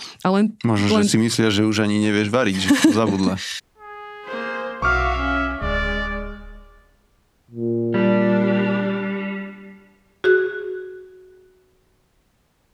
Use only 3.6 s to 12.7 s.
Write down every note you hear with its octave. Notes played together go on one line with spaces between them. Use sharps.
G#4
A#3 C5
B1 F#4 E5 F5 C#6 D6 F6
C#4
D1 G#3 D5
A#2
G3 D4 G4
F#4 G#4 F#6